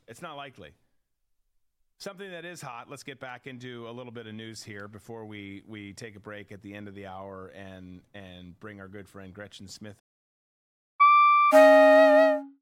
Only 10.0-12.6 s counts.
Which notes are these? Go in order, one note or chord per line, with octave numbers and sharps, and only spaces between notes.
D6
C#4 D#5